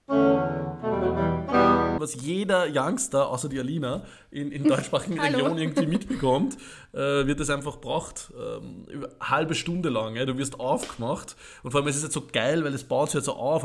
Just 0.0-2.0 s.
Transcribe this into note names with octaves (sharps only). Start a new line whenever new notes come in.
E2 D3 A3 C#4
E2 B2 A3
G3
F#3 A3
E3 G3
C#4
E2 B2 G3 B3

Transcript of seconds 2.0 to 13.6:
was jeder Youngster, außer die Alina, in, in deutschsprachigen. Regionen irgendwie mitbekommt, äh, wird das einfach braucht. Ähm, halbe Stunde lang. Ja. Du wirst aufgemacht und vor allem ist es jetzt so geil, weil es baut sich jetzt so auf.